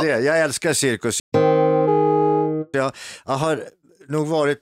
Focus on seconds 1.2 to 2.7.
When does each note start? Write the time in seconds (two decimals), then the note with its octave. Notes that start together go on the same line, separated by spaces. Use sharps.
1.34 D#3 C4
1.87 G#4